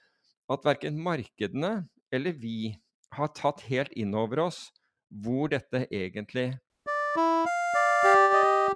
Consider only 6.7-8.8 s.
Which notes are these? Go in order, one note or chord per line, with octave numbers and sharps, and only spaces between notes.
D5
E4
F5
D5
G4
D#5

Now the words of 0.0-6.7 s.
at verken markedene eller vi har tatt helt inn over oss hvor dette egentlig